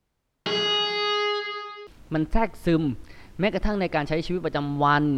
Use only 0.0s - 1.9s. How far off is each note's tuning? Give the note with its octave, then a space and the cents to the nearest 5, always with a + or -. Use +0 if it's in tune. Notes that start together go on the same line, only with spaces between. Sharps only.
G#4 +0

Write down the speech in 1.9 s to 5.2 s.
มันแทรกซึมแม้กระทั่งในการใช้ชีวิตประจำวัน